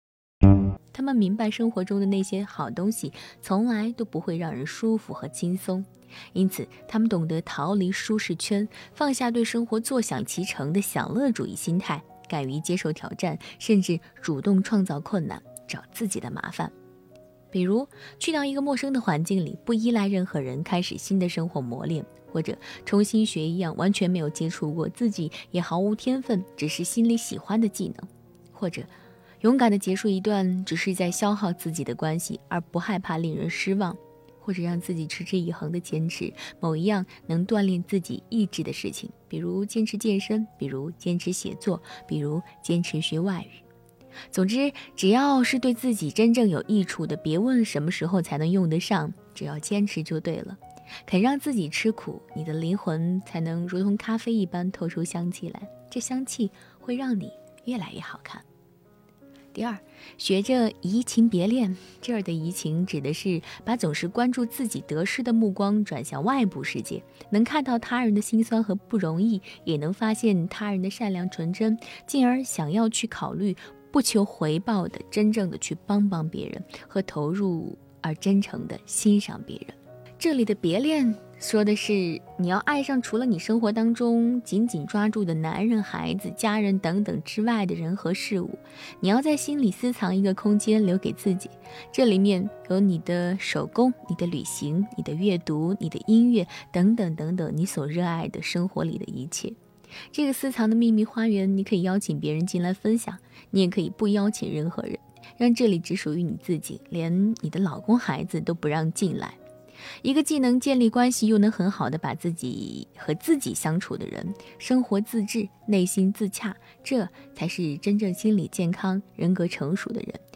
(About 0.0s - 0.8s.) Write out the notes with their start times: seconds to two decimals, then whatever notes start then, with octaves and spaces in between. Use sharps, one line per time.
0.43 G2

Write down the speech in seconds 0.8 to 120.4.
他们明白生活中的那些好东西从来都不会让人舒服和轻松，因此他们懂得逃离舒适圈，放下对生活坐享其成的享乐主义心态，敢于接受挑战，甚至主动创造困难，找自己的麻烦。比如去到一个陌生的环境里，不依赖任何人，开始新的生活磨练，或者重新学一样完全没有接触过、自己也毫无天分，只是心里喜欢的技能，或者。勇敢地结束一段只是在消耗自己的关系，而不害怕令人失望，或者让自己持之以恒地坚持某一样能锻炼自己意志的事情，比如坚持健身，比如坚持写作，比如坚持学外语。总之，只要是对自己真正有益处的，别问什么时候才能用得上，只要坚持就对了。肯让自己吃苦，你的灵魂才能如同咖啡一般透出香气来，这香气会让你越来越好看。第二，学着移情别恋。这儿的移情指的是把总是关注自己得失的目光转向外部世界，能看到他人的辛酸和不容易，也能发现他人的善良纯真，进而想要去考虑不求回报的真正的去帮帮别人和投入而真诚的欣赏别人。这里的别恋说的是你要爱上除了你生活当中紧紧抓住的男人、孩子、家人等等之外的人和事物。你要在心里私藏一个空间，留给自己，这里面有你的手工、你的旅行、你的阅读、你的音乐等等等等，你所热爱的生活里的一切。这个私藏的秘密花园，你可以邀请别人进来分享，你也可以不邀请任何人，让这里只属于你自己，连你的老公、孩子都不让进来。一个既能建立关系，又能很好的把自己和自己相处的人，生活自治，内心自洽，这才是真正心理健康、人格成熟的人。